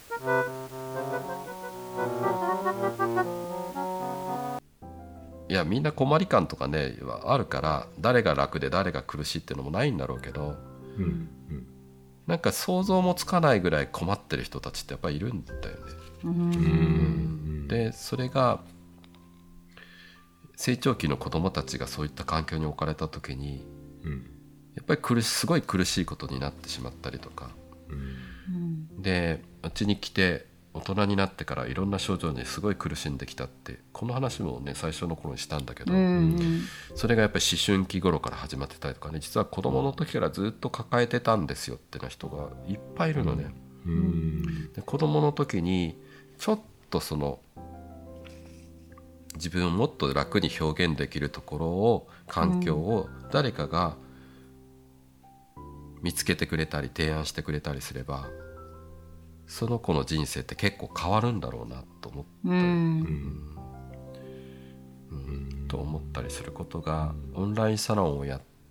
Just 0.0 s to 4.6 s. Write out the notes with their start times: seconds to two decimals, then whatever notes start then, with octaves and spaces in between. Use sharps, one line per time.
0.11 A#4
0.19 C3
0.26 B4
0.45 C3
0.70 C3
0.94 C#3 C5
1.12 B4
1.20 F#3
1.28 C5
1.46 F#3 B4
1.63 B4
1.72 B2
1.97 A#2 B4
2.22 F#3 G4
2.41 F4
2.47 G3 F#4
2.65 F#4
2.73 A#2
2.82 G4
2.98 A#2 G4
3.16 F#4
3.24 F3
3.49 F#3
3.75 F#3 C#4
4.00 C#3 B3
4.26 C#3 B3